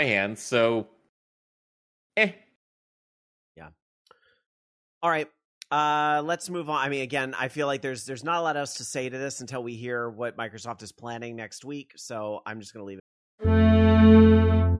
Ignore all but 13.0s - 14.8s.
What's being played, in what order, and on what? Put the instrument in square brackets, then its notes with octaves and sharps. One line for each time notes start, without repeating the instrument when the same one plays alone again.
[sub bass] F2 [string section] A3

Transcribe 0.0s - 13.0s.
hands so eh all right uh, let's move on. I mean, again, I feel like there's there's not a lot else to say to this until we hear what Microsoft is planning next week. So I'm just going to leave